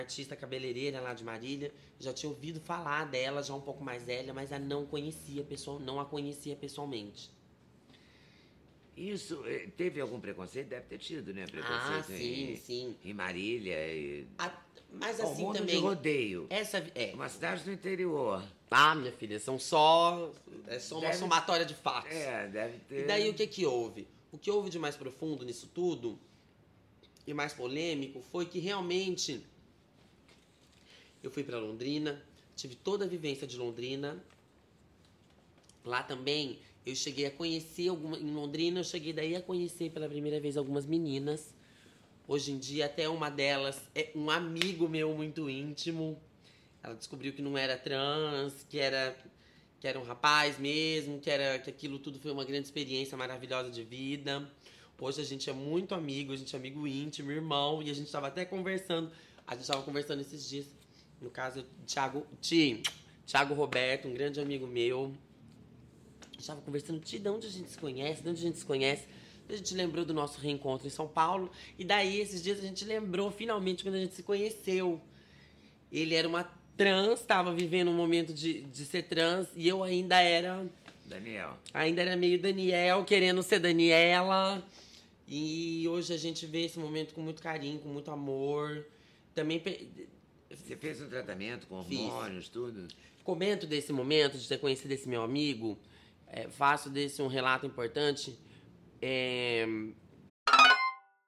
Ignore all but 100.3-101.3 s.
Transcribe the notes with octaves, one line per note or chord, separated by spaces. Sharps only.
F6
E6
D#6
F#5
C6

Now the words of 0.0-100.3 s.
artista cabeleireira lá de Marília. Já tinha ouvido falar dela, já um pouco mais velha, mas a não conhecia pessoal, não a conhecia pessoalmente. Isso, eh, teve algum preconceito? Deve ter tido, né? Preconceito Ah, sim, em, sim. em Marília. E... A- mas assim mundo também. de rodeio. Essa é. Uma cidade do interior. Ah, minha filha, são só. É só uma Deve- somatória de fatos. É, deve ter. E daí o que que houve? O que houve de mais profundo nisso tudo e mais polêmico foi que realmente eu fui para Londrina, tive toda a vivência de Londrina. Lá também eu cheguei a conhecer alguma em Londrina, eu cheguei daí a conhecer pela primeira vez algumas meninas. Hoje em dia até uma delas é um amigo meu muito íntimo. Ela descobriu que não era trans, que era que era um rapaz mesmo, que era que aquilo tudo foi uma grande experiência maravilhosa de vida. Hoje a gente é muito amigo, a gente é amigo íntimo, irmão, e a gente estava até conversando. A gente estava conversando esses dias. No caso, Thiago, Ti, Thiago Roberto, um grande amigo meu. A gente estava conversando, Ti, de onde a gente se conhece, de onde a gente se conhece. A gente lembrou do nosso reencontro em São Paulo. E daí, esses dias, a gente lembrou finalmente quando a gente se conheceu. Ele era uma trans, estava vivendo um momento de, de ser trans, e eu ainda era Daniel. Ainda era meio Daniel, querendo ser Daniela. E hoje a gente vê esse momento com muito carinho, com muito amor. Também pe- Você fez um tratamento com Fiz. hormônios, tudo? comento desse momento de ter conhecido esse meu amigo. é, faço desse um relato importante. É,